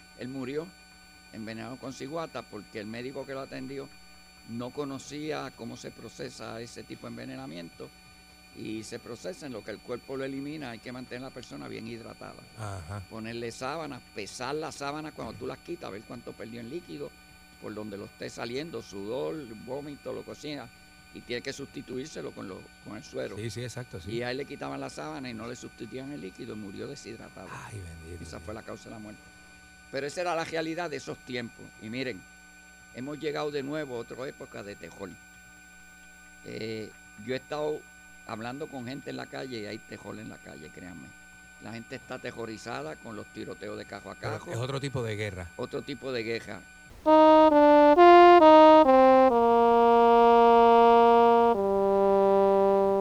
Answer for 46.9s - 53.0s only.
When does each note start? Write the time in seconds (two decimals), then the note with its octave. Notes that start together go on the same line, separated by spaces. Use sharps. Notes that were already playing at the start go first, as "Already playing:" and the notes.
47.07 D#4
47.51 D4
47.96 F4
48.41 D#4
48.85 C4
49.31 A#3
51.55 G3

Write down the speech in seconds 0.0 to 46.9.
Él murió envenenado con ciguata porque el médico que lo atendió no conocía cómo se procesa ese tipo de envenenamiento y se procesa en lo que el cuerpo lo elimina. Hay que mantener a la persona bien hidratada. Ajá. Ponerle sábanas, pesar las sábanas cuando tú las quitas, ver cuánto perdió en líquido, por donde lo esté saliendo, sudor, vómito, lo sea, y tiene que sustituírselo con, lo, con el suero. Sí, sí, exacto. Sí. Y a él le quitaban la sábana y no le sustituían el líquido y murió deshidratado. Ay, bendito. Esa fue la causa de la muerte. Pero esa era la realidad de esos tiempos. Y miren, hemos llegado de nuevo a otra época de tejol. Eh, yo he estado hablando con gente en la calle y hay tejol en la calle, créanme. La gente está aterrorizada con los tiroteos de cajo a Pero cajo. es otro tipo de guerra. Otro tipo de guerra.